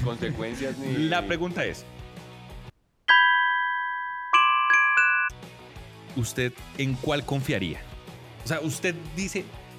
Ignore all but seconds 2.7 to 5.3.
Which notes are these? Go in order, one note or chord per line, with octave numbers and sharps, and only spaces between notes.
B5 G6 G#6 B6 G7
C6 D6 G#6 D7 E7 F#7
G#6 D7
F#6 E7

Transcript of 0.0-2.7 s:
consecuencias ni. La pregunta es,